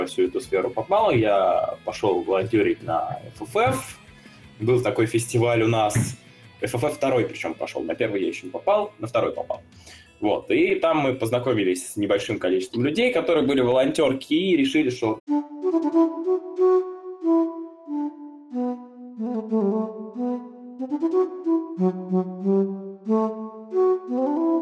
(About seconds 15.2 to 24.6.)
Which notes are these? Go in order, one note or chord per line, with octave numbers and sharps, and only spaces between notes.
D4
F#4
E4
D4
E4
F#4
F#4
E4
D4
B3
A3
B3
A3
A3
G3
A3
B3
C4
D4
E4
F#4
E4
F#3
F#3
G3
A3
F#4
B3
C4
D4
E4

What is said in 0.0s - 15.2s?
всю эту сферу попал, я пошел волонтерить на FFF, был такой фестиваль у нас, FFF второй причем пошел, на первый я еще не попал, на второй попал. Вот, и там мы познакомились с небольшим количеством людей, которые были волонтерки, и решили, что